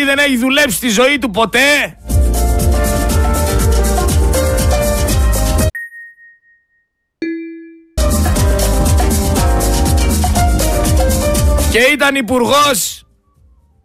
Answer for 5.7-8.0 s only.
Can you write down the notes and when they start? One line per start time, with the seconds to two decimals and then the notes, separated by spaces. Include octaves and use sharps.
5.75 A#6
7.22 E4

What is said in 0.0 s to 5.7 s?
Δεν έχει δουλέψει τη ζωή του ποτέ.